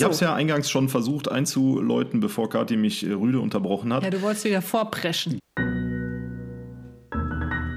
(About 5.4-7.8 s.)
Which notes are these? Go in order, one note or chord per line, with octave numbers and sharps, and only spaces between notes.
C#2 B2 F#3 F#6 A#6
E1 D#2 D#3 E6 G#6
F#6
G#6
F#6 A#6